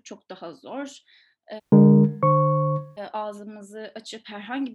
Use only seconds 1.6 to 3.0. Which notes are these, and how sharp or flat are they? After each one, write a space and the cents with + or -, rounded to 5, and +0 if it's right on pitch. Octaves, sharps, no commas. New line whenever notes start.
D3 +0 G#3 -30 A#4 +0
D3 +30 C5 +15 C#6 +0